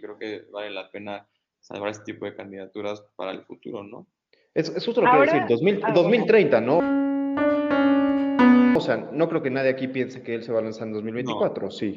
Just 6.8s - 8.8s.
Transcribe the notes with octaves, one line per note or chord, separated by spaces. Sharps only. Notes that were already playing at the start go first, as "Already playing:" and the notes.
Already playing: C#4
D4
C#4
B3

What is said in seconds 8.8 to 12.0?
O sea, no creo que nadie aquí piense que él se va a lanzar en 2024, sí.